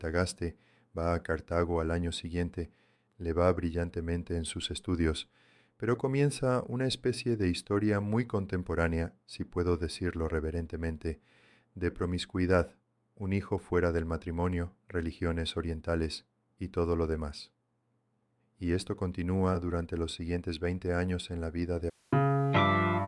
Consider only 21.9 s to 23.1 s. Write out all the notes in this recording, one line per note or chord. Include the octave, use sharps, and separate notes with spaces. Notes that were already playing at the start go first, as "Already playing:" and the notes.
C#3
G2 F3 E5 D6